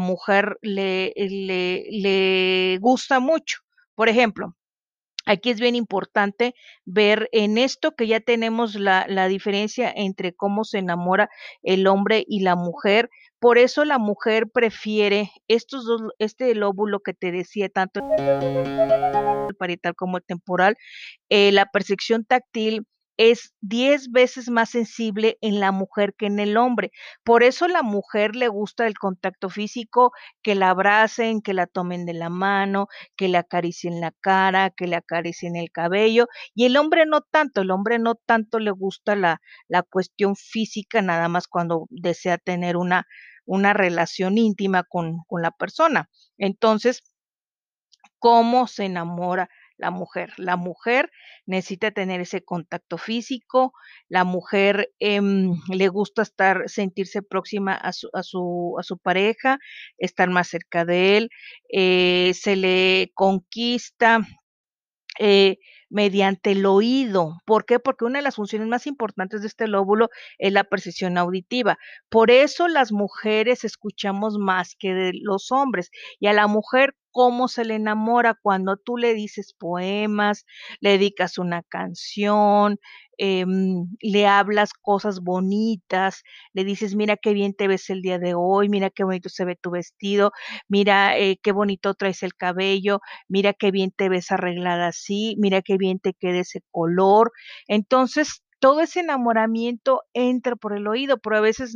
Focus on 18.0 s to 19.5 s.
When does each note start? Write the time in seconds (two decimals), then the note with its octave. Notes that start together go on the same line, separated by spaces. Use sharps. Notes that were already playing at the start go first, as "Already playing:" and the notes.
Already playing: C#4
18.09 D#5
18.18 C#3
18.26 C#5
18.41 C#3 C5
18.54 C5
18.65 C#3
18.77 E5
18.89 C#4 E5
19.01 F#5
19.13 G#3 G#5
19.25 G#5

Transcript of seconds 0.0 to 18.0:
mujer le, le, le gusta mucho. Por ejemplo, Aquí es bien importante ver en esto que ya tenemos la, diferencia entre cómo se enamora el hombre y la mujer. Por eso la mujer prefiere estos dos, este lóbulo que te decía, tanto